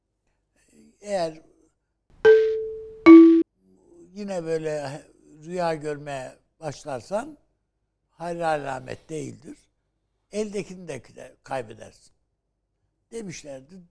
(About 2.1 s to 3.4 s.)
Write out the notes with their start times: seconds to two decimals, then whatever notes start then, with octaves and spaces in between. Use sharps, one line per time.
2.25 A4
3.06 E4